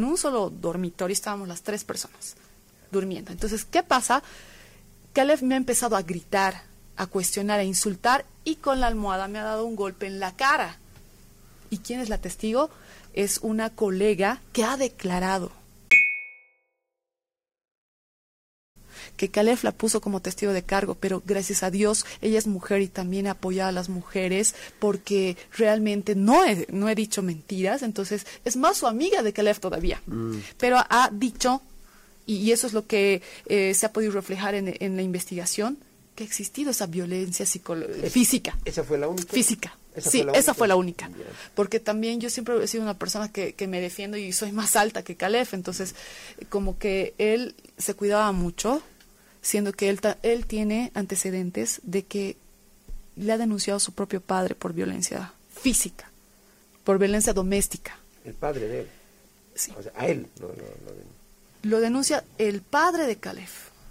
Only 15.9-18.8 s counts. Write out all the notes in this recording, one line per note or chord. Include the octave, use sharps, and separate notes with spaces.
C#7 D#7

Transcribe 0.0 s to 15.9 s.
un solo dormitorio estábamos las tres personas durmiendo. Entonces, ¿qué pasa? Caleb me ha empezado a gritar, a cuestionar, a insultar y con la almohada me ha dado un golpe en la cara. ¿Y quién es la testigo? Es una colega que ha declarado